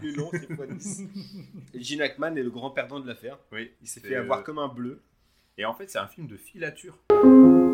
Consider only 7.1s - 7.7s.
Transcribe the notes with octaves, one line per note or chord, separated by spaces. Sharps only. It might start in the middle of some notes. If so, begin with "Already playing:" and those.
Already playing: G#4
C4
F3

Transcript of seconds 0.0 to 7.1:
plus long, c'est fois 10. Et Gene Hackman est le grand perdant de l'affaire. Oui, Il s'est fait avoir euh, comme un bleu. Et en fait, c'est un film de filature.